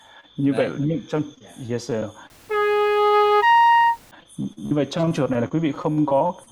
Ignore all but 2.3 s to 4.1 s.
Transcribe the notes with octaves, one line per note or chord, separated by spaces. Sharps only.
G#4
A#5